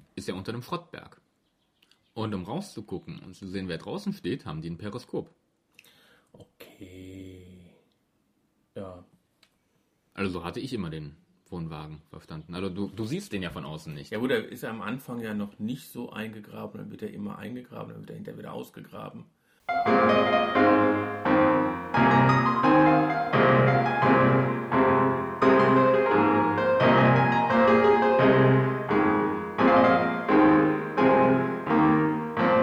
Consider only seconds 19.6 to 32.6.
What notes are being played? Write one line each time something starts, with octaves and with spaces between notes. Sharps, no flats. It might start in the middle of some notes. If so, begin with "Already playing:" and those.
F5
A#2 G#3 C4 F5
D#5
F5
D#5
G#2 G#3 C4 F5
F2 D#3 C4
C2 A#2 A#3 G#5
A#5
D#6
C6
D#2 D#3 C4 G#5
F5
F5
C2 A#2 G#3 C4 D#5
F5
G#5
C2 A#2 G#3 C4 C6
F2 C3 G#3 C4
C2 C3 G#3 C4 D#6
C6
C5
G#4
A#4
G#2 F3 A#3 G#4
A#4
C5
C2 A#2 F3 A#3 D#5
G#5
G#5
A#5
A#2 A#3 C5
G#4
G#4
C5
C2 C3 G#3 D#5
F2 D#3 G#3
A#2 F3 G#3 C4 G#5
F5
D#5
F5
D#2 D#3 G#3 C4
C2 C3 F3 G#3 C4 G#5
D#2 D#3 A#3
A#2 F3 C4